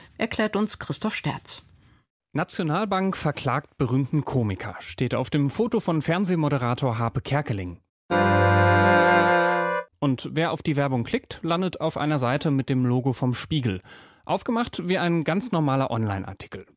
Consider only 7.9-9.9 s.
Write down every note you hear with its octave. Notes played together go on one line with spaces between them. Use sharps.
G2 F3 B4 C5 D5